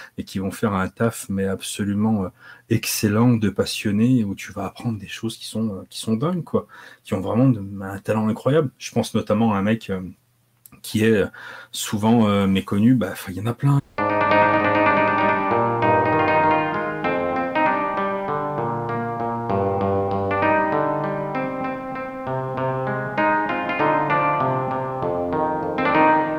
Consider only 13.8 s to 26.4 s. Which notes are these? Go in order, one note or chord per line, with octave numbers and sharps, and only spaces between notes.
G#2 D4
D#4
D4
G#2 D#4
D4
D#4
G#2 D4
D#4
G3 D4
D#4
D4
G3 D#4
D4
A#2
G2 D#4
D#4
D#3
F4
D#4
D#3
F4
G#3
F2 C4
C4
D#4
G3 D4
G3
D3
A#2
A#3
A#2
G2
G2
G2
D4
G3 D#4
D3
G3
C4
C4
C4
C3
C3
G#3
G#3 D#4
C4 F4
F4
D3 D#4
F3 D4
C3
C3
F2
D#3
F2
C4
D4
D#3 D#4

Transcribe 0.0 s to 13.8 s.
et qui vont faire un taf, mais absolument excellent, de passionné, où tu vas apprendre des choses qui sont, qui sont dingues, quoi, qui ont vraiment un talent incroyable. Je pense notamment à un mec euh, qui est souvent euh, méconnu. Bah, il y en a plein.